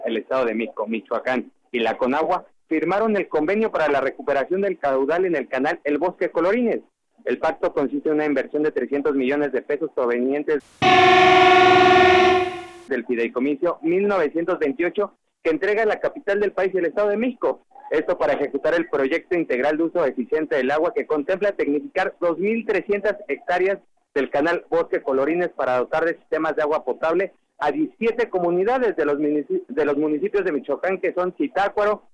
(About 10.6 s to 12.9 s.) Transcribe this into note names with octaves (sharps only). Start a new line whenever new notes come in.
F4 F#4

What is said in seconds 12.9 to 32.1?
del fideicomiso 1928 que entrega la capital del país, el Estado de México. Esto para ejecutar el proyecto integral de uso eficiente del agua que contempla tecnificar 2.300 hectáreas del canal Bosque Colorines para dotar de sistemas de agua potable a 17 comunidades de los, de los municipios de Michoacán que son Chitácuaro,